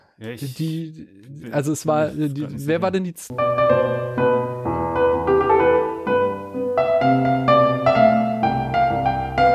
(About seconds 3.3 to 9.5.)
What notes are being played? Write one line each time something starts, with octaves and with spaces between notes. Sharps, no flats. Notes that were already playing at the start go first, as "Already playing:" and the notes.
Already playing: B2
D5
D5
B2 C5
B2 B4
E2
B4
E2
G4
G4
A4
E3 B4
G2 B4
B3
E5
C3 F5
F5
B2 D5
E5
A3 F5
C2 G5
F5
C2
G5
B3 F5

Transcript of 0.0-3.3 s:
ich, die, also es war, die, wer war denn die,